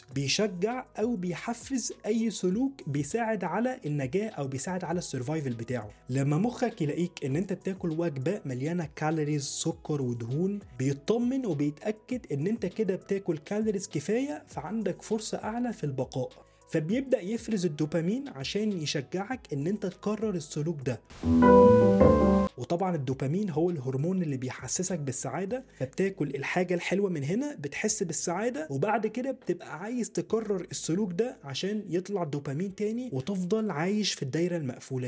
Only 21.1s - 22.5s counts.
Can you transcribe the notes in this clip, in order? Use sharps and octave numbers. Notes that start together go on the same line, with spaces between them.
E2
G3 B4
A2
G3
D2 C5
G3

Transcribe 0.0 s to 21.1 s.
بيشجع أو بيحفز أي سلوك بيساعد على النجاة أو بيساعد على ال survival بتاعه. لما مخك يلاقيك إن أنت بتاكل وجبة مليانة calories سكر ودهون بيطمن وبيتأكد إن أنت كده بتاكل calories كفاية فعندك فرصة أعلى في البقاء. فبيبدأ يفرز الدوبامين عشان يشجعك إن أنت تكرر السلوك ده.